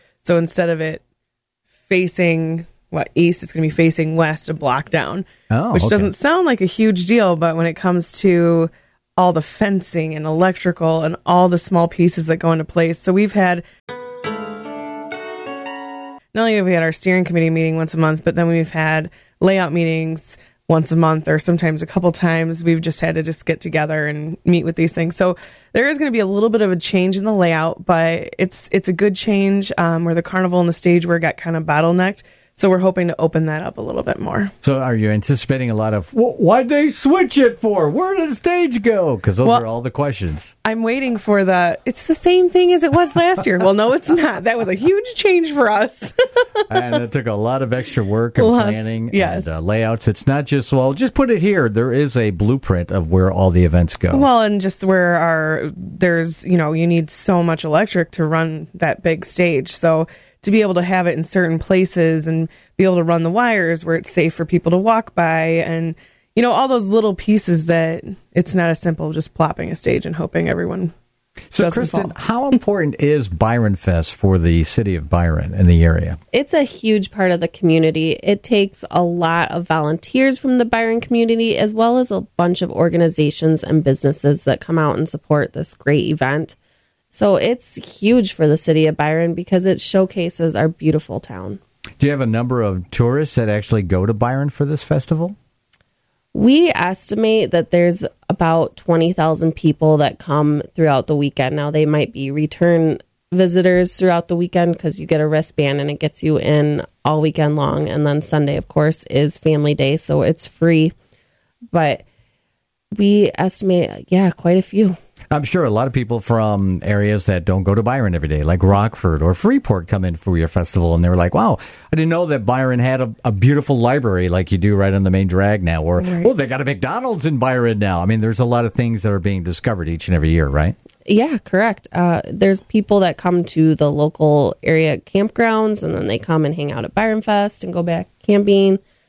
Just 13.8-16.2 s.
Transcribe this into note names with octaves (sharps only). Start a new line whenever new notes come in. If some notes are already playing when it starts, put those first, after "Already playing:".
B3
D2 G#3 A3 E4 F5
D4 A4 D5 E5
D#4 F#4 A4 F#5
C#4 C#5 F#5
A#5 B5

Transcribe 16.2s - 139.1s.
not only have we had our steering committee meeting once a month, but then we've had layout meetings once a month or sometimes a couple times. We've just had to just get together and meet with these things. So there is going to be a little bit of a change in the layout, but it's it's a good change um, where the carnival and the stage where it got kind of bottlenecked. So we're hoping to open that up a little bit more. So, are you anticipating a lot of "Wh- why'd they switch it for? Where did the stage go? Because those Well- are all the questions. I'm waiting for the. It's the same thing as it was last year. well, no, it's not. That was a huge change for us. and it took a lot of extra work and Lots, planning yes. and uh, layouts. It's not just well, just put it here. There is a blueprint of where all the events go. well, and just where our there's you know you need so much electric to run that big stage. So to be able to have it in certain places and be able to run the wires where it's safe for people to walk by and you know all those little pieces that it's not as simple as just plopping a stage and hoping everyone so, Kristen, fall. how important is Byron Fest for the city of Byron and the area? it's a huge part of the community. It takes a lot of volunteers from the Byron community, as well as a bunch of organizations and businesses that come out and support this great event. So it's huge for the city of Byron because it showcases our beautiful town. Do you have a number of tourists that actually go to Byron for this festival? We estimate that there's about 20,000 people that come throughout the weekend. Now, they might be return visitors throughout the weekend because you get a wristband and it gets you in all weekend long. And then Sunday, of course, is family day, so it's free. But we estimate, yeah, quite a few. I'm sure a lot of people from areas that don't go to Byron every day, like Rockford or Freeport, come in for your festival and they're like, wow, I didn't know that Byron had a, a beautiful library like you do right on the main drag now. Or, oh, they got a McDonald's in Byron now. I mean, there's a lot of things that are being discovered each and every year, right? Yeah, correct. Uh, there's people that come to the local area campgrounds and then they come and hang out at Byron Fest and go back camping.